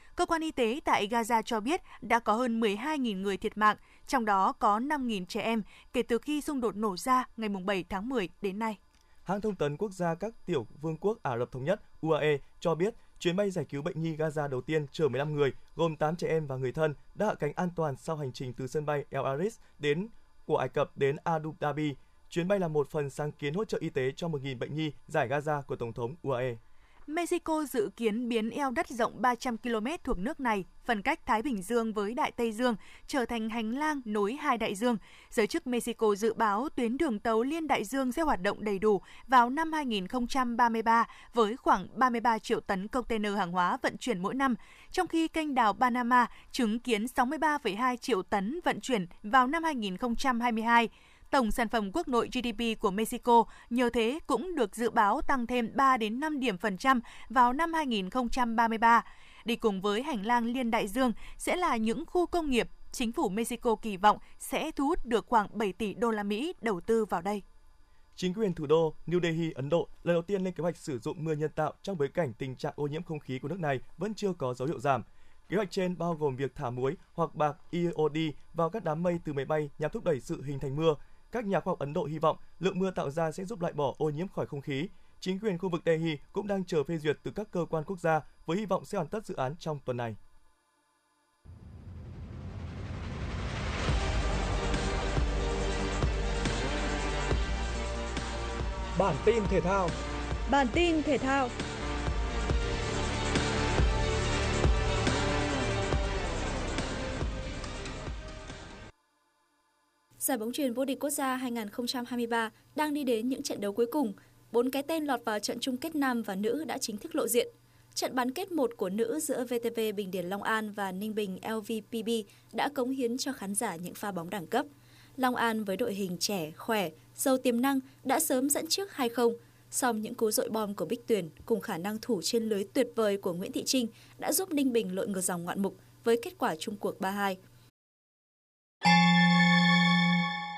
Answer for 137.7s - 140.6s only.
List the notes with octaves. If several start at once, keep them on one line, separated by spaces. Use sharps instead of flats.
F3 G#5 A#5 C#6 A6 C7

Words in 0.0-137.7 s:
Cơ quan y tế tại Gaza cho biết đã có hơn 12.000 người thiệt mạng, trong đó có 5.000 trẻ em kể từ khi xung đột nổ ra ngày 7 tháng 10 đến nay. Hãng thông tấn quốc gia các tiểu vương quốc Ả Rập Thống Nhất UAE cho biết chuyến bay giải cứu bệnh nhi Gaza đầu tiên chở 15 người, gồm 8 trẻ em và người thân, đã hạ cánh an toàn sau hành trình từ sân bay El Aris đến của Ai Cập đến Abu Dhabi. Chuyến bay là một phần sáng kiến hỗ trợ y tế cho 1.000 bệnh nhi giải Gaza của Tổng thống UAE. Mexico dự kiến biến eo đất rộng 300 km thuộc nước này, phần cách Thái Bình Dương với Đại Tây Dương, trở thành hành lang nối hai đại dương. Giới chức Mexico dự báo tuyến đường tàu liên đại dương sẽ hoạt động đầy đủ vào năm 2033 với khoảng 33 triệu tấn container hàng hóa vận chuyển mỗi năm, trong khi kênh đào Panama chứng kiến 63,2 triệu tấn vận chuyển vào năm 2022 tổng sản phẩm quốc nội GDP của Mexico nhờ thế cũng được dự báo tăng thêm 3 đến 5 điểm phần trăm vào năm 2033. Đi cùng với hành lang liên đại dương sẽ là những khu công nghiệp chính phủ Mexico kỳ vọng sẽ thu hút được khoảng 7 tỷ đô la Mỹ đầu tư vào đây. Chính quyền thủ đô New Delhi, Ấn Độ lần đầu tiên lên kế hoạch sử dụng mưa nhân tạo trong bối cảnh tình trạng ô nhiễm không khí của nước này vẫn chưa có dấu hiệu giảm. Kế hoạch trên bao gồm việc thả muối hoặc bạc iod vào các đám mây từ máy bay nhằm thúc đẩy sự hình thành mưa các nhà khoa học Ấn Độ hy vọng lượng mưa tạo ra sẽ giúp loại bỏ ô nhiễm khỏi không khí. Chính quyền khu vực Delhi cũng đang chờ phê duyệt từ các cơ quan quốc gia với hy vọng sẽ hoàn tất dự án trong tuần này. Bản tin thể thao Bản tin thể thao Giải bóng truyền vô địch quốc gia 2023 đang đi đến những trận đấu cuối cùng. Bốn cái tên lọt vào trận chung kết nam và nữ đã chính thức lộ diện. Trận bán kết 1 của nữ giữa VTV Bình Điền Long An và Ninh Bình LVPB đã cống hiến cho khán giả những pha bóng đẳng cấp. Long An với đội hình trẻ, khỏe, giàu tiềm năng đã sớm dẫn trước 2-0. Song những cú dội bom của Bích Tuyền cùng khả năng thủ trên lưới tuyệt vời của Nguyễn Thị Trinh đã giúp Ninh Bình lội ngược dòng ngoạn mục với kết quả chung cuộc 3-2.